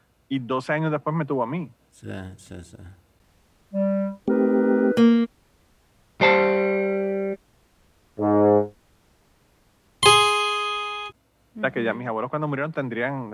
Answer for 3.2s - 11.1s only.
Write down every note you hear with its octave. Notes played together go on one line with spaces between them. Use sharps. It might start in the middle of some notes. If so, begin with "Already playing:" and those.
G3
A3 C4 D#4 G4 A#4 B4
A#3
G3 C5 A5
G#2
G#4 C6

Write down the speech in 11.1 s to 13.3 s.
O sea que ya mis abuelos cuando murieron tendrían,